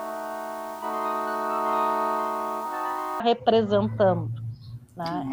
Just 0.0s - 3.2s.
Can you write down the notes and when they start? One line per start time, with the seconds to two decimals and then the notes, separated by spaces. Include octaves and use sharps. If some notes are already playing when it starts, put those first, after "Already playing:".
Already playing: A3 D#4 F#4
0.81 A3 D#4 F#4 B5
0.93 C6
1.04 D#6
1.27 F#6
1.50 E6
1.65 C6
1.72 D#6
2.18 C6
2.64 C4 D#4 F#4
2.72 A5
2.85 B5
2.97 C6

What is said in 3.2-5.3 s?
representando. Né?